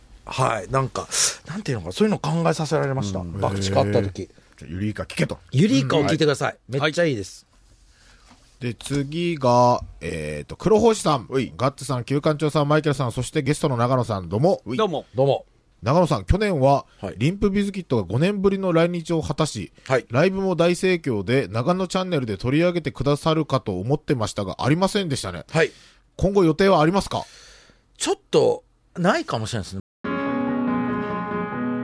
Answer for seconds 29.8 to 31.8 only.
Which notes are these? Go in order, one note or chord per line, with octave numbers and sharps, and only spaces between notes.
G#3 C#4
B2
B2
G#3
G#3
G#3
G#3
B2